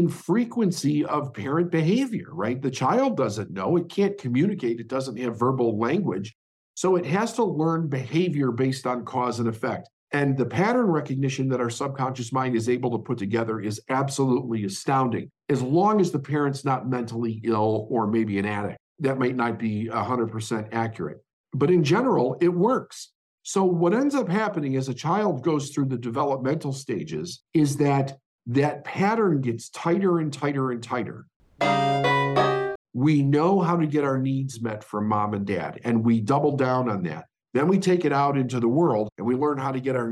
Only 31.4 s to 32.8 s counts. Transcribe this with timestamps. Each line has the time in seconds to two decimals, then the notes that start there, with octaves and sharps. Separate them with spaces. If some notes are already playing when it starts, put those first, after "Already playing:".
31.61 C#3 G3 D#4 F5
32.04 F#4 B4
32.36 F#4 G4 D#5 G#5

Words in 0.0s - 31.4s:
infrequency of parent behavior, right? The child doesn't know, it can't communicate, it doesn't have verbal language. So it has to learn behavior based on cause and effect. And the pattern recognition that our subconscious mind is able to put together is absolutely astounding. As long as the parent's not mentally ill or maybe an addict, that might not be 100% accurate. But in general, it works. So what ends up happening as a child goes through the developmental stages is that that pattern gets tighter and tighter and tighter.